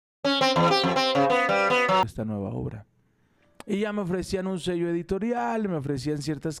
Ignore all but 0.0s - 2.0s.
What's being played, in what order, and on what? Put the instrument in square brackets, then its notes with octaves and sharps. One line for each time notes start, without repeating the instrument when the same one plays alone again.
[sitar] C#4
C4
E2
G4
F2
C4
C#3
B3
G3
B3
F#3